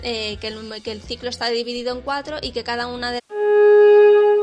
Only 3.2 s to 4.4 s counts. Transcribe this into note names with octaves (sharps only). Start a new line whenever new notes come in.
G#4